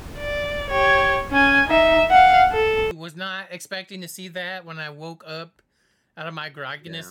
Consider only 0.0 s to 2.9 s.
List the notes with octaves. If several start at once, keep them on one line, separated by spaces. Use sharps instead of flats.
D5
G4 C#5
C#4 G#5
D#4 E5
F5 F#5
A4